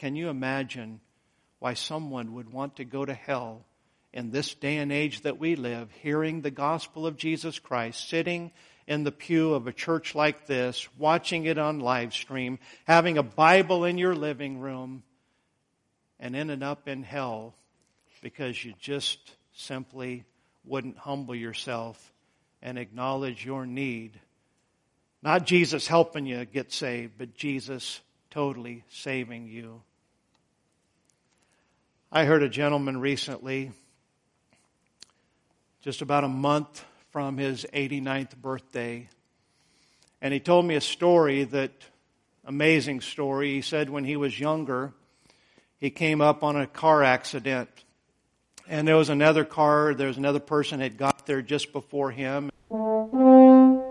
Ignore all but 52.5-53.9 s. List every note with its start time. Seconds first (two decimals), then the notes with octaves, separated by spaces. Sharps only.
52.71 A3
53.14 C4